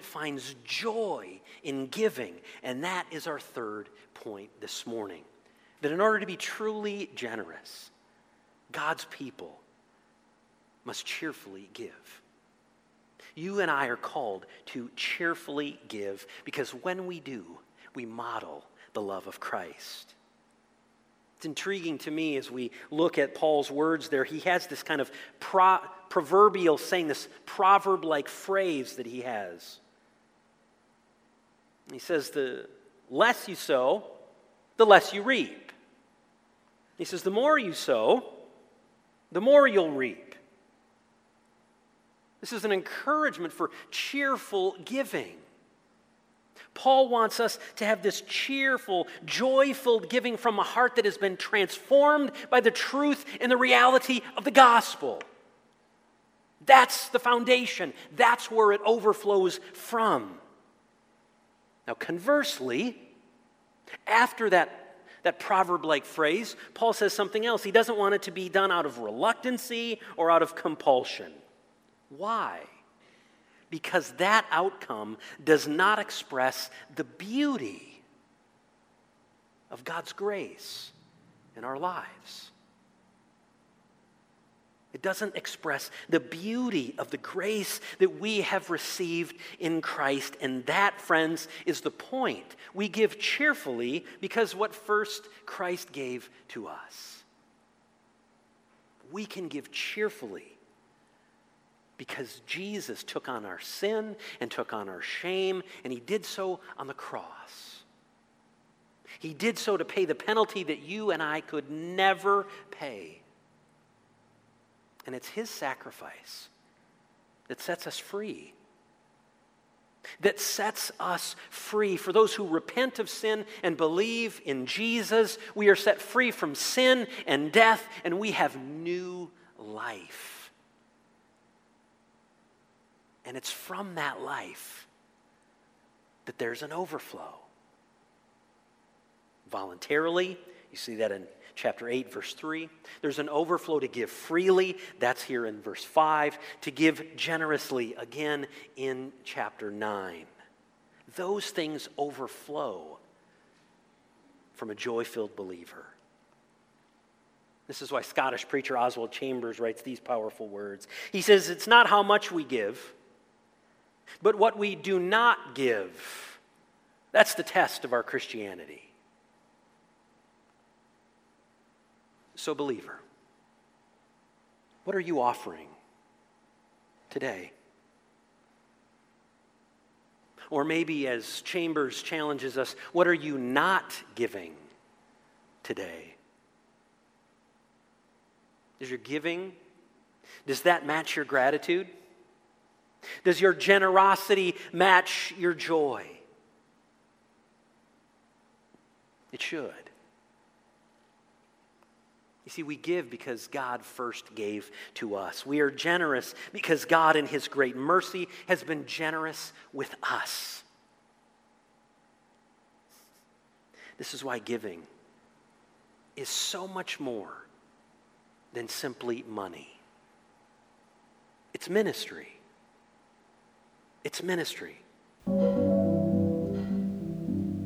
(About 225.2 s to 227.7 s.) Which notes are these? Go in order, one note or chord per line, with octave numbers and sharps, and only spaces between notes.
G3 C#5
B4
G2 C#5
E5
E3
G2
G3 G4
G3
E3
G2